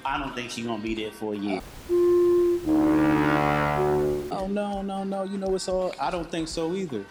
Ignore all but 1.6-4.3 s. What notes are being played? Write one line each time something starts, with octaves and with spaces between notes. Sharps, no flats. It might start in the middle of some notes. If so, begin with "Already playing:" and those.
F4
D2 D#4
F#4